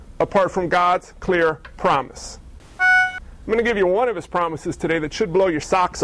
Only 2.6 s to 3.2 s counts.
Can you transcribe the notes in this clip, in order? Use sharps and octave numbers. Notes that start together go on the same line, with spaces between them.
F#5